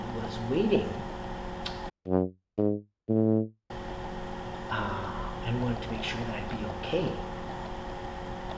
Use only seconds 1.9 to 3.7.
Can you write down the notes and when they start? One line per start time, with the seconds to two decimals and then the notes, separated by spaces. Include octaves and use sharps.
2.07 F#2
2.58 G#2
3.09 A2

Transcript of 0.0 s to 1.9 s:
was waiting